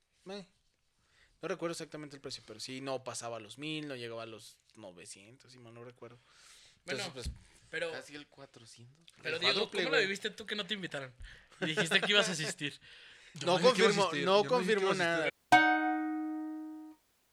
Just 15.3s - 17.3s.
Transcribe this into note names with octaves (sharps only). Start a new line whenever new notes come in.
D#4 F#5